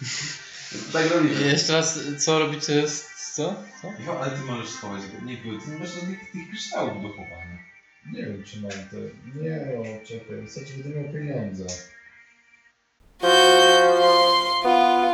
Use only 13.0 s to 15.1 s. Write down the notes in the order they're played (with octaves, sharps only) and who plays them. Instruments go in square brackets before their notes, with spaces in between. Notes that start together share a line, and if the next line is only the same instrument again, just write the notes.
[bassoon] F3 [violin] F#4 G6
[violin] C6
[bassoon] B3 [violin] F4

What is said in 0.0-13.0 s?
Tak robimy. Jeszcze raz, co robicie z... co? Co? Jo, ale ty możesz schować go. Nie, były, ty nie masz żadnych tych kryształów do chowania. Nie wiem, czy mam te... Nie, o, czekaj, wystarczy, będę miał pieniądze.